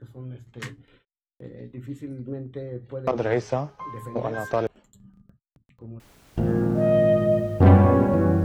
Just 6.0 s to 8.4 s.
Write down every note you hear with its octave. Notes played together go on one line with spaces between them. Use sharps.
G#1 A#2 F3
D#5
D1 F#2 A#2 G3 B3 C#4
E3